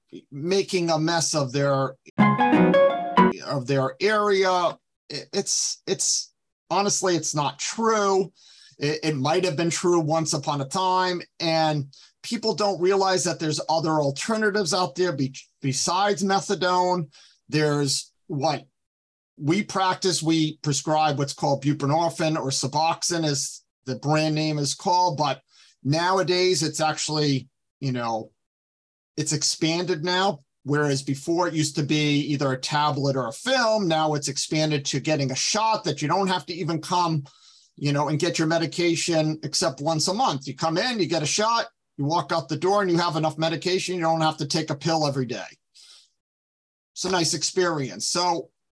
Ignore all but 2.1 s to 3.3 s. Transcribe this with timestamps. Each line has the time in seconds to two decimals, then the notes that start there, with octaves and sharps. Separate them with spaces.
2.19 C#2 G#3 F5 C6
2.39 B3 G#5
2.52 F3 F#3 G#3 B3 C4 D#4
2.74 C#5
2.90 F5
3.17 E2 E3 F#3 A#3 B5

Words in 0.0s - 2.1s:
making a mess of their